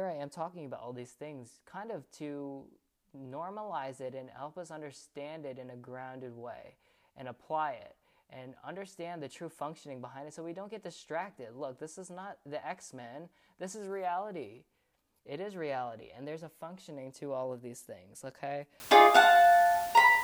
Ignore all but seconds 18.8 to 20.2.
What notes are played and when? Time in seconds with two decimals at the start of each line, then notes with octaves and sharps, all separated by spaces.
18.91 D#4 F4 G#4 D5
19.14 F5 F#5 A5
19.95 A#5 B5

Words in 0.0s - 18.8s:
i am talking about all these things kind of to normalize it and help us understand it in a grounded way and apply it and understand the true functioning behind it so we don't get distracted. Look, this is not the X Men, this is reality. It is reality, and there's a functioning to all of these things, okay?